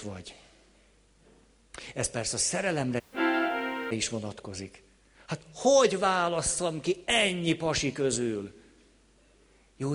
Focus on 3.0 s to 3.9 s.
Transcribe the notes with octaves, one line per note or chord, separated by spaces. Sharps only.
C4 E4 F#4 F5 G5 A5
C4 A#4